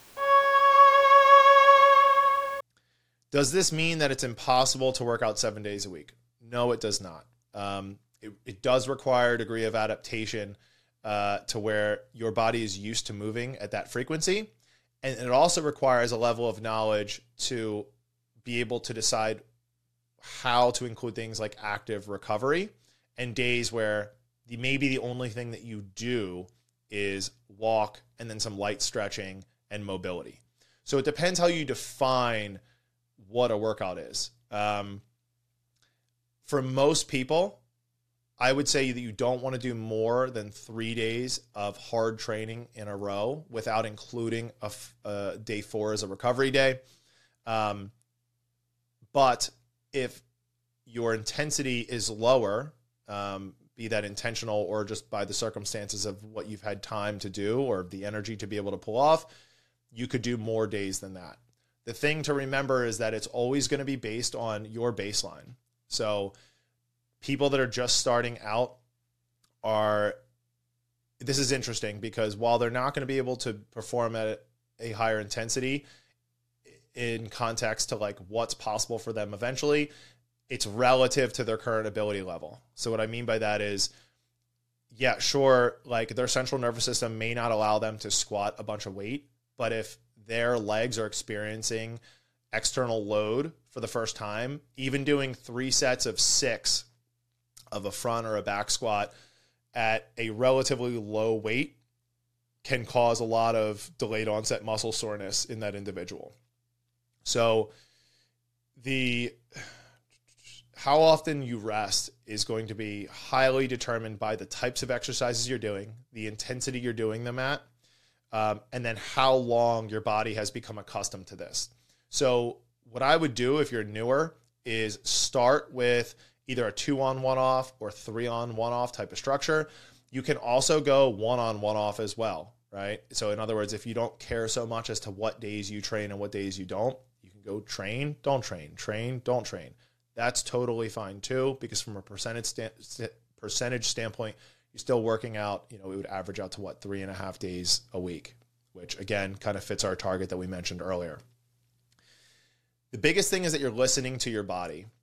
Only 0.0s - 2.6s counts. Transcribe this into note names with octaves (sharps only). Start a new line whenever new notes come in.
C#5 C#6